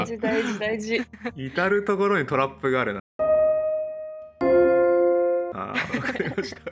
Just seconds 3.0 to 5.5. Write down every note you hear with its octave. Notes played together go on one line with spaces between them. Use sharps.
D#5
F4 C5